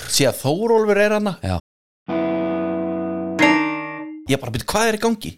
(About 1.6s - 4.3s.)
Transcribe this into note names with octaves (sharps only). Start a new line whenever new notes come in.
F#2 B3 E4
D#3 D4 D#4 C7 F7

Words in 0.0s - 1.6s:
sé að Þórólfur er hana. Já.